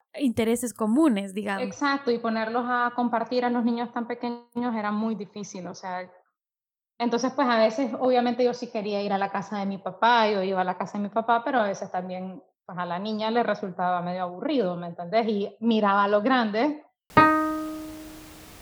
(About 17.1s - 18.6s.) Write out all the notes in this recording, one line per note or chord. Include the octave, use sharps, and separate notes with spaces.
D#4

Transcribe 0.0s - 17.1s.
intereses comunes, digamos. Exacto, y ponerlos a compartir a los niños tan pequeños era muy difícil, o sea, entonces pues a veces obviamente yo sí quería ir a la casa de mi papá, yo iba a la casa de mi papá, pero a veces también pues a la niña le resultaba medio aburrido, ¿me entendés? Y miraba a los grandes